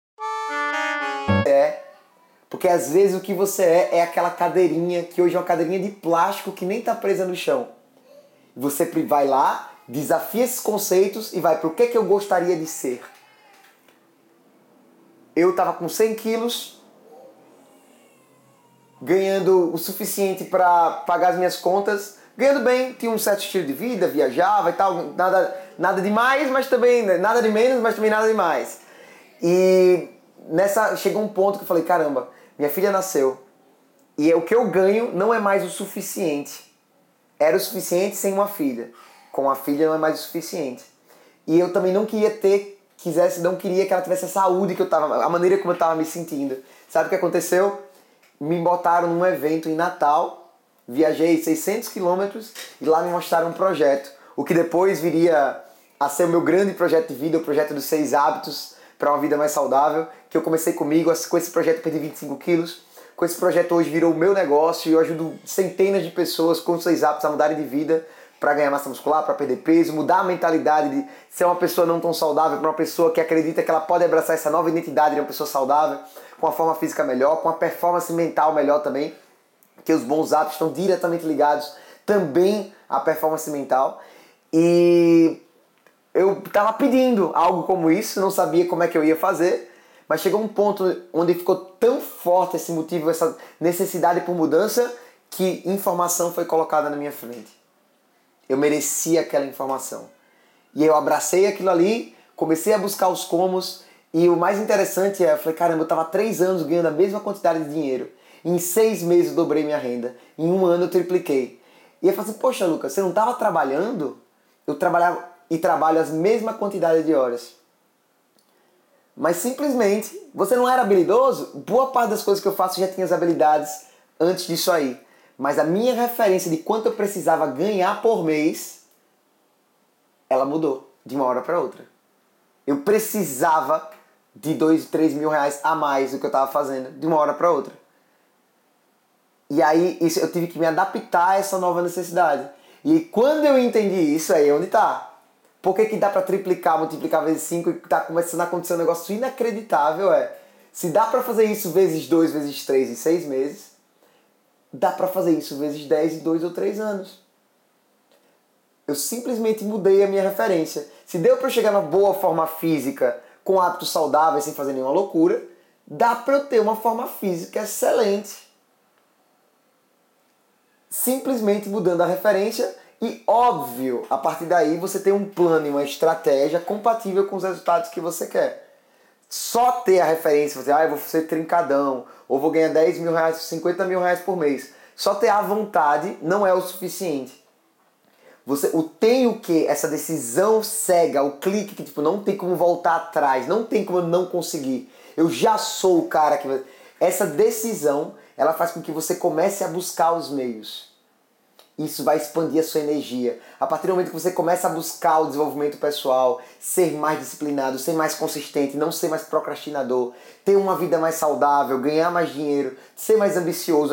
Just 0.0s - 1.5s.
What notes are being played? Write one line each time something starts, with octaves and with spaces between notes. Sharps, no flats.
A4 D6
D4
D#4 G#5
C#4 G#4
G2 C#5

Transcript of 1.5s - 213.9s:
é porque às vezes o que você é é aquela cadeirinha que hoje é uma cadeirinha de plástico que nem está presa no chão. Você vai lá, desafia esses conceitos e vai para o que, que eu gostaria de ser. Eu estava com 100 quilos, ganhando o suficiente para pagar as minhas contas, ganhando bem, tinha um certo estilo de vida, viajava e tal, nada, nada demais, mas também nada de menos, mas também nada demais. E nessa chegou um ponto que eu falei, caramba, minha filha nasceu e o que eu ganho não é mais o suficiente. Era o suficiente sem uma filha. Com a filha não é mais o suficiente. E eu também não queria ter, quisesse, não queria que ela tivesse a saúde que eu tava, a maneira como eu estava me sentindo. Sabe o que aconteceu? Me botaram num evento em Natal, viajei 600 quilômetros e lá me mostraram um projeto. O que depois viria a ser o meu grande projeto de vida, o projeto dos seis hábitos para uma vida mais saudável, que eu comecei comigo, com esse projeto perdi 25 quilos. Com esse projeto hoje virou o meu negócio e eu ajudo centenas de pessoas com seus hábitos a mudarem de vida para ganhar massa muscular, para perder peso, mudar a mentalidade de ser uma pessoa não tão saudável para uma pessoa que acredita que ela pode abraçar essa nova identidade de uma pessoa saudável, com a forma física melhor, com a performance mental melhor também, que os bons hábitos estão diretamente ligados também à performance mental. E eu estava pedindo algo como isso, não sabia como é que eu ia fazer, mas chegou um ponto onde ficou tão forte esse motivo, essa necessidade por mudança, que informação foi colocada na minha frente. Eu merecia aquela informação. E eu abracei aquilo ali, comecei a buscar os comos, e o mais interessante é, eu falei, caramba, eu estava três anos ganhando a mesma quantidade de dinheiro. Em seis meses eu dobrei minha renda. Em um ano eu tripliquei. E eu falei assim, poxa Lucas, você não estava trabalhando? Eu trabalhava e trabalho as mesma quantidade de horas. Mas simplesmente, você não era habilidoso? Boa parte das coisas que eu faço já tinha as habilidades antes disso aí. Mas a minha referência de quanto eu precisava ganhar por mês, ela mudou de uma hora para outra. Eu precisava de 2, 3 mil reais a mais do que eu estava fazendo de uma hora para outra. E aí isso, eu tive que me adaptar a essa nova necessidade. E quando eu entendi isso, aí é onde está. Por que, que dá para triplicar, multiplicar vezes 5 e está começando a acontecer um negócio inacreditável? É, se dá para fazer isso vezes 2, vezes 3 em 6 meses, dá para fazer isso vezes 10 em 2 ou 3 anos. Eu simplesmente mudei a minha referência. Se deu para chegar na boa forma física, com hábitos saudáveis, sem fazer nenhuma loucura, dá para eu ter uma forma física excelente. Simplesmente mudando a referência e óbvio, a partir daí você tem um plano e uma estratégia compatível com os resultados que você quer. Só ter a referência, você, ah, eu vou ser trincadão, ou vou ganhar 10 mil reais, 50 mil reais por mês. Só ter a vontade não é o suficiente. Você, o tem o que, essa decisão cega, o clique que tipo, não tem como voltar atrás, não tem como eu não conseguir. Eu já sou o cara que. Essa decisão, ela faz com que você comece a buscar os meios isso vai expandir a sua energia. A partir do momento que você começa a buscar o desenvolvimento pessoal, ser mais disciplinado, ser mais consistente, não ser mais procrastinador, ter uma vida mais saudável, ganhar mais dinheiro, ser mais ambicioso,